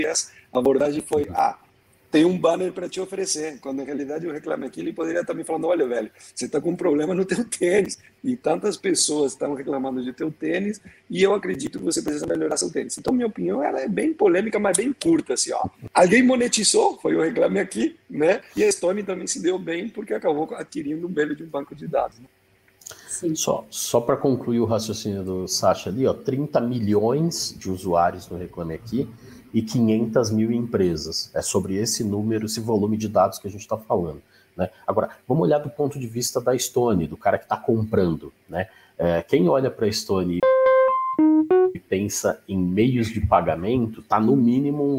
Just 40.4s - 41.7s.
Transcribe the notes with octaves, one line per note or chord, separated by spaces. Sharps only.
C5
C5
C6
D#4
F#4